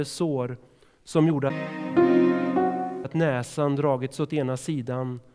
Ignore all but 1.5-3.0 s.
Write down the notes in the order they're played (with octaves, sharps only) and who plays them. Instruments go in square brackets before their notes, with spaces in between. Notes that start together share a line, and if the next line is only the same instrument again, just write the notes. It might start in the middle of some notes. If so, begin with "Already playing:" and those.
Already playing: [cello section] D#3 F#3 C4 D#4
[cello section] C#3 F#3 C4 D#4 [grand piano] F4
[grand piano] F#4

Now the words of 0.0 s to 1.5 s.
sår som gjorde